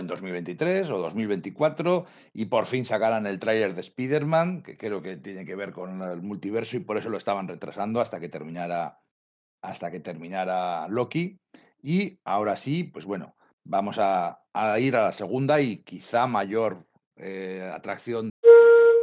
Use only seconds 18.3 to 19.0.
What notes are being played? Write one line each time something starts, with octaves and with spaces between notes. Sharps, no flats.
A#4